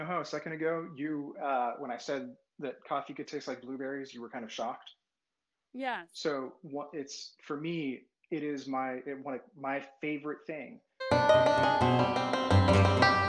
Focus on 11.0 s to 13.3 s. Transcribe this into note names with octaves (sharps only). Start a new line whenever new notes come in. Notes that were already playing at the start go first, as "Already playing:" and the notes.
Already playing: C5
B2 D4
C3 D#5
D4
C3
G#4
B2 C4
G3
C4
C4
G2 C4
F2 G3
G2
C4
B2
G4